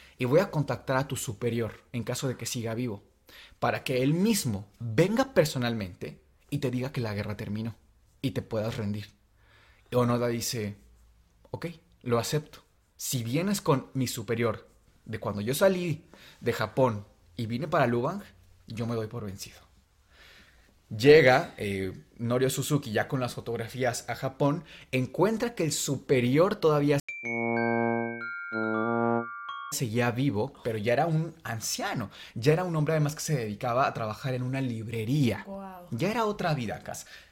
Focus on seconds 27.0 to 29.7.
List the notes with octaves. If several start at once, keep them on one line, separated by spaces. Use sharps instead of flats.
D7
A#2 C#7
G6
F6
A2 F6
E6
D6
A#2
C#6